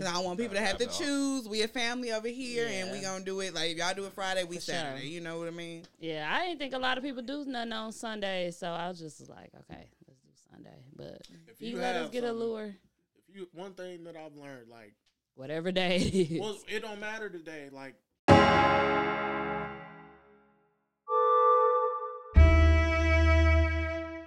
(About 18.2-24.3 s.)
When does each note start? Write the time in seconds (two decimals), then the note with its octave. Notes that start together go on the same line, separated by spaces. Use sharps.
18.28 C#2 E3 G#3 C#4
21.08 A4 B4 A5 D6
22.36 D#2 E4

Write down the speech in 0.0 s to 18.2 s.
'Cause I don't want people to have to choose. We a family over here, and we gonna do it like if y'all do it Friday, we For Saturday. sure. You know what I mean? Yeah, I didn't think a lot of people do nothing on Sunday, so I was just like, okay, let's do Sunday. But If he you let us get a lure, If you one thing that I've learned, like, whatever day it is. well, it don't matter today. Like,